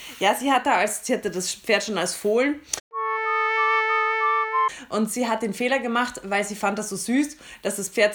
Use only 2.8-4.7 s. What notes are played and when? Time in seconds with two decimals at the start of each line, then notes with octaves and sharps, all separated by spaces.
2.94 A4 C#6
3.25 D#6
3.57 D6
3.89 D#6
4.21 D6
4.53 C6